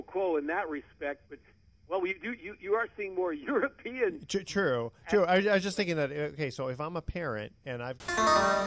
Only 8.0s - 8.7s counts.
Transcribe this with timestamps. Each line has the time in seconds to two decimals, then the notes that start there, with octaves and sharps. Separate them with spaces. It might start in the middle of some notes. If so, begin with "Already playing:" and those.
8.08 F4
8.18 A3
8.27 D#4
8.36 G3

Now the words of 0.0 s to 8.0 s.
quo in that respect, but well, you do you, you are seeing more European. True, true. true. I, I, was just thinking that okay, so if I'm a parent and I've